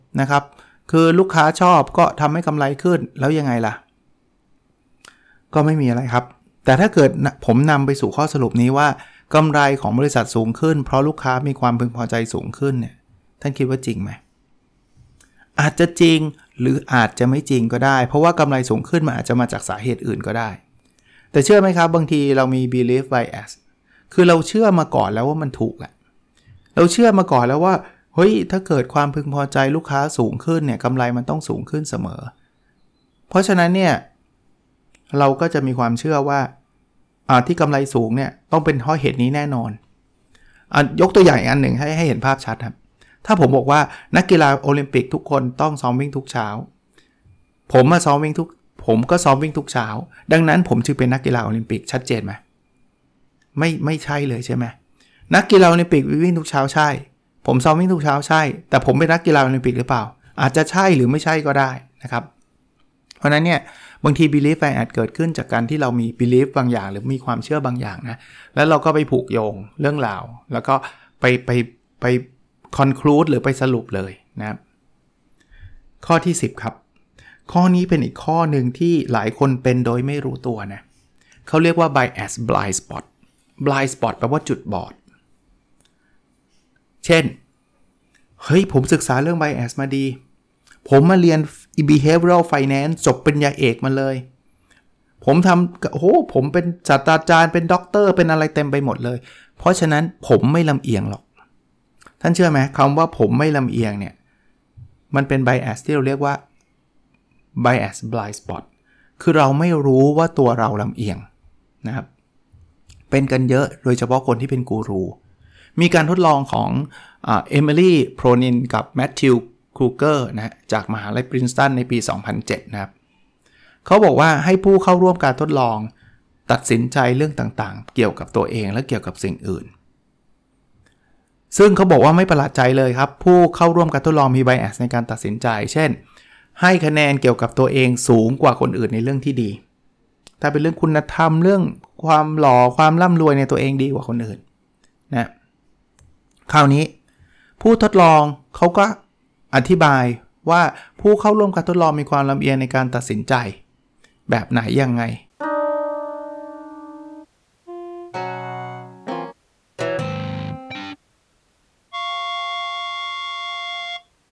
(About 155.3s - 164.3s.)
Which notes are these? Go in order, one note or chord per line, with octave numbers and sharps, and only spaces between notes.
D4 D#4
F4
B2 F#3 C#4 F#4 F#5
E3 A#3 C4 C#4 F4
E3 F#3
D#2 G#2 C4
D4 G5
F5 C#6